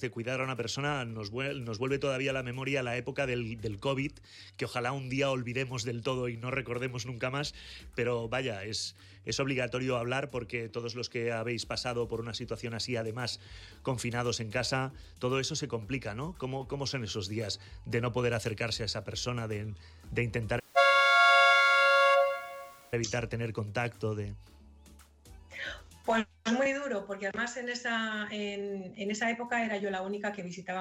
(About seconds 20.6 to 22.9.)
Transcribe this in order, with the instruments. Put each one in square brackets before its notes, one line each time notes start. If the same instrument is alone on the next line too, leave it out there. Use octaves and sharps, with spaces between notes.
[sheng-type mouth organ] C#5 F5